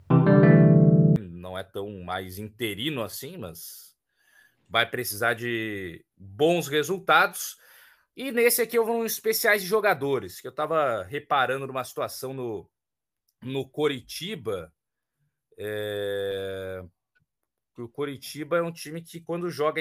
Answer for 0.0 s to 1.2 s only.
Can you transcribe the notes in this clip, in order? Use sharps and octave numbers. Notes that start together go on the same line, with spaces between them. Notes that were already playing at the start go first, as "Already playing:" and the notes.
C3 E3
D3 G3
E3 A3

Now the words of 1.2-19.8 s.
não é tão mais interino assim, mas vai precisar de bons resultados. E nesse aqui eu vou nos especiais de jogadores, que eu estava reparando numa situação no, no Coritiba. É... O Coritiba é um time que, quando joga